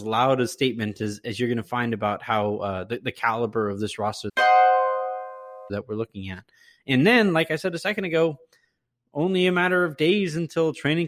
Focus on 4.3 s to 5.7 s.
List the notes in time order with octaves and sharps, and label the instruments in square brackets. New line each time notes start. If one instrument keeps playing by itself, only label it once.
[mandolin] C5 D#5 F#5 C6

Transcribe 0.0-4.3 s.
loud a statement as, as you're going to find about how uh, the, the caliber of this roster